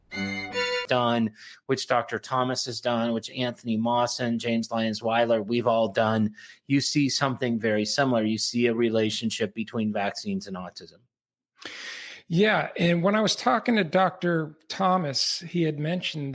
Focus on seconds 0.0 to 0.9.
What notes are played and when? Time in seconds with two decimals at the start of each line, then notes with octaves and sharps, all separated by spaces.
0.13 G2 F#5 C7
0.54 B4 F6 A6 C#7